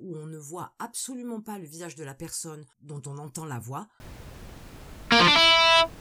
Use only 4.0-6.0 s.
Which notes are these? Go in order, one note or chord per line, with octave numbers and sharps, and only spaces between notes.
A#3
F3
D4
E4